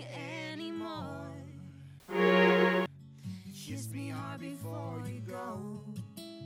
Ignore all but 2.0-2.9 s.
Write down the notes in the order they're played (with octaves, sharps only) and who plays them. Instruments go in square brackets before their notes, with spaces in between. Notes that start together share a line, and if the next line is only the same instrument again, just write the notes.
[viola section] F#3 F4 G#4 A#4 C#5